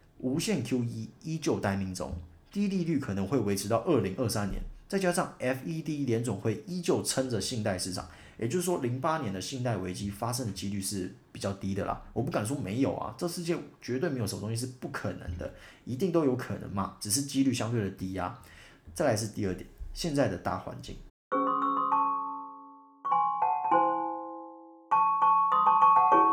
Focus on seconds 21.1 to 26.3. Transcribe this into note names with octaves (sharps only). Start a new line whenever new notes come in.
C#4 G#4 C5 C#6 E6
C6 D#6
C#6 E6
C6 D#6
A5 C#6
C#6
G#5 C6
F#5 A5
A5
E4 C5 G#5 C6
A5 C#6
A5 C#6
C6 D#6
A5 C#6
A5 C#6
F#5 A5
E4 G#4 C#5 A5 C#6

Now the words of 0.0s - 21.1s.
无限 QE 依旧待命中，低利率可能会维持到二零二三年，再加上 FED 联总会依旧撑着信贷市场，也就是说，零八年的信贷危机发生的几率是比较低的啦。我不敢说没有啊，这世界绝对没有什么东西是不可能的，一定都有可能嘛，只是几率相对的低啊。再来是第二点，现在的大环境，